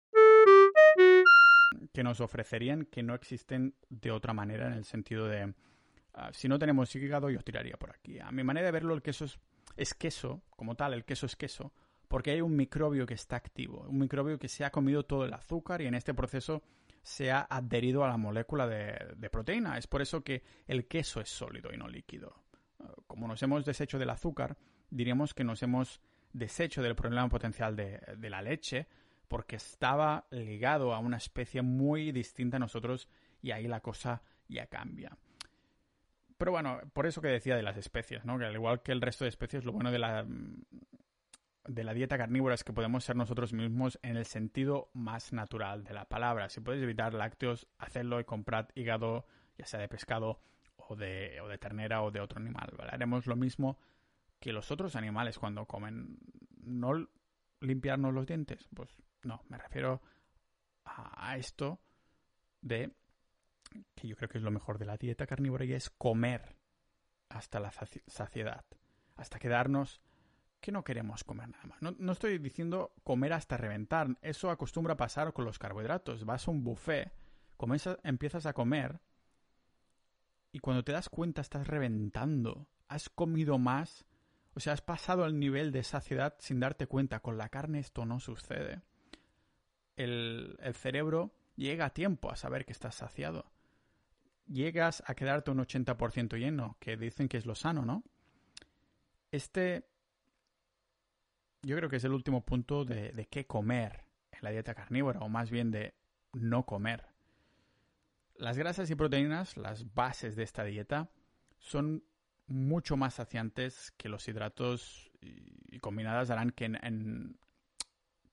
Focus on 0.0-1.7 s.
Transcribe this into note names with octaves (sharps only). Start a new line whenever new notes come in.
A4
G4
D#5
F#4
F6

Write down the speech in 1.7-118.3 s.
que nos ofrecerían que no existen de otra manera en el sentido de ah, si no tenemos hígado yo tiraría por aquí. A mi manera de verlo el queso es, es queso como tal, el queso es queso porque hay un microbio que está activo, un microbio que se ha comido todo el azúcar y en este proceso se ha adherido a la molécula de, proteína. Es por eso que el queso es sólido y no líquido. Como nos hemos deshecho del azúcar, diríamos que nos hemos deshecho del problema potencial de la leche porque estaba ligado a una especie muy distinta a nosotros y ahí la cosa ya cambia. Pero bueno, por eso que decía de las especies, ¿no? Que al igual que el resto de especies, lo bueno de la, de la dieta carnívora es que podemos ser nosotros mismos en el sentido más natural de la palabra. Si puedes evitar lácteos, hacerlo y comprad hígado, ya sea de pescado o de, o de ternera o de otro animal. Haremos lo mismo que los otros animales cuando comen. No limpiarnos los dientes. Pues no, me refiero a, esto de que yo creo que es lo mejor de la dieta carnívora y es comer hasta la saciedad, hasta quedarnos que no queremos comer nada más. No, estoy diciendo comer hasta reventar. Eso acostumbra pasar con los carbohidratos. Vas a un buffet, empiezas a comer y cuando te das cuenta estás reventando. Has comido más. O sea, has pasado el nivel de saciedad sin darte cuenta. Con la carne esto no sucede. El, el cerebro llega a tiempo a saber que estás saciado. Llegas a quedarte un 80% lleno, que dicen que es lo sano, ¿no? Este yo creo que es el último punto de, qué comer en la dieta carnívora, o más bien de no comer. Las grasas y proteínas, las bases de esta dieta, son mucho más saciantes que los hidratos y, combinadas harán que en,